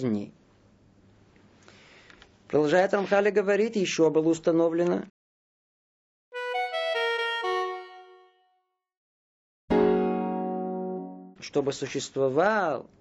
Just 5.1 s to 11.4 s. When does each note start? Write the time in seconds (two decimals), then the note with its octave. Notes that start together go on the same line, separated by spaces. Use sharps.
6.34 B4
6.54 F#5
6.73 E5
6.95 A#4
7.18 A#4
7.44 F#4
9.70 F#3 A#3 C#4 D#4 F#4 G#4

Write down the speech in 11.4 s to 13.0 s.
чтобы существовал